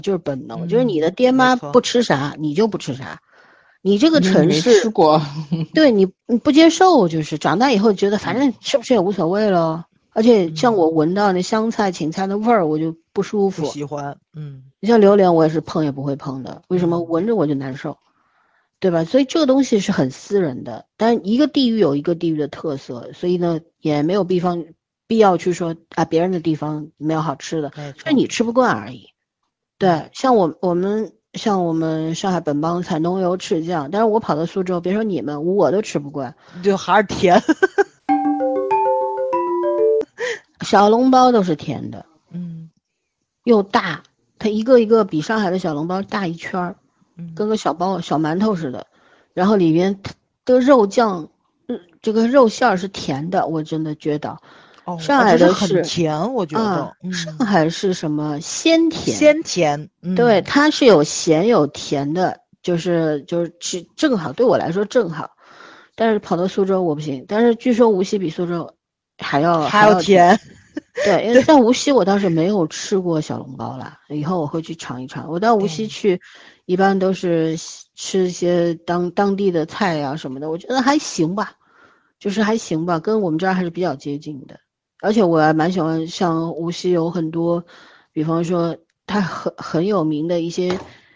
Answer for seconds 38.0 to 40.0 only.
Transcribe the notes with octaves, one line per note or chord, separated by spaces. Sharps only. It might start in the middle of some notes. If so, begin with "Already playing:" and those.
D4 G5
D4
C5
G4
G4 A5
C5
G4
C5
F4 B5
F4
D5
A4